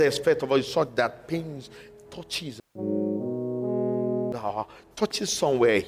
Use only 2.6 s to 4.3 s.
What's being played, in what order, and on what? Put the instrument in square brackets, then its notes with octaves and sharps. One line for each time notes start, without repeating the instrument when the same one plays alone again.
[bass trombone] G#2 [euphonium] F#3
[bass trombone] B2 [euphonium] D#3
[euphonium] G#3